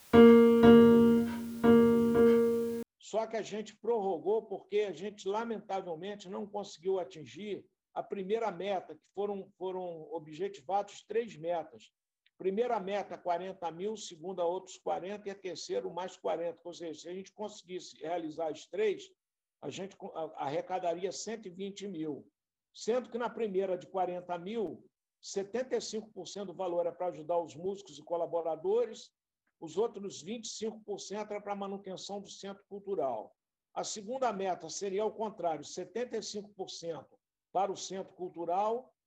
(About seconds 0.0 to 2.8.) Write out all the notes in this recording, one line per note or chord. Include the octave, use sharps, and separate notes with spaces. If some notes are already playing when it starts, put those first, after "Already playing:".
A#3
A#3
A#3
A#3